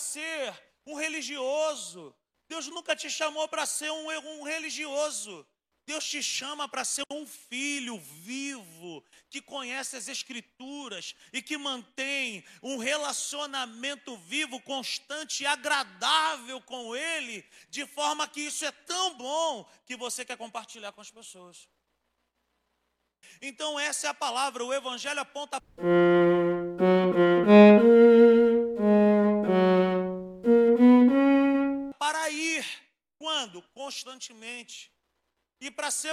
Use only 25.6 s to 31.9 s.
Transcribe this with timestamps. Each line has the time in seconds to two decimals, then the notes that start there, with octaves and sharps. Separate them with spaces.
25.81 F3
26.80 F#3
27.14 F3
27.46 G#3
27.80 A#3
28.80 G#3
29.45 F#3
30.45 A#3
30.78 B3
31.11 C#4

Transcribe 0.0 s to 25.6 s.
ser um religioso. Deus nunca te chamou para ser um, um religioso. Deus te chama para ser um filho vivo, que conhece as Escrituras e que mantém um relacionamento vivo, constante e agradável com Ele, de forma que isso é tão bom que você quer compartilhar com as pessoas. Então, essa é a palavra, o Evangelho aponta